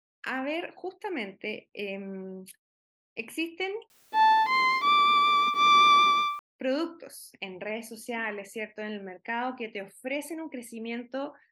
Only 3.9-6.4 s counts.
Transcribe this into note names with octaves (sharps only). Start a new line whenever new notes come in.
A5
C6
D6
D6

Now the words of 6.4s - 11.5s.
productos en redes sociales, ¿cierto? En el mercado que te ofrecen un crecimiento